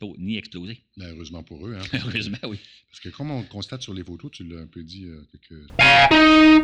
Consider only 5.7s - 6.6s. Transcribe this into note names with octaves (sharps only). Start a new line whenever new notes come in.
F5 G#5
D#4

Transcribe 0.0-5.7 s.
ni exploser. Ben, heureusement pour eux. Hein, Heureusement, oui. Parce que comme on constate sur les photos, tu l'as un peu dit euh, quelques